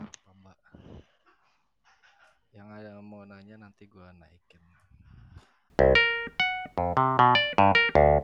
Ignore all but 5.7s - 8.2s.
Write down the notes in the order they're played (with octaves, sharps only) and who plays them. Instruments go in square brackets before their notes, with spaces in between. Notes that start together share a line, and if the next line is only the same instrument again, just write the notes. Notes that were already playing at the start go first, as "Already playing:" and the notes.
[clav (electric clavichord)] C2
A#4
F#5
F2
C3
B2
D5
G2
A#4
D2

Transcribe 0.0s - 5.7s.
Mbak. Yang ada yang mau nanya nanti gua naikin.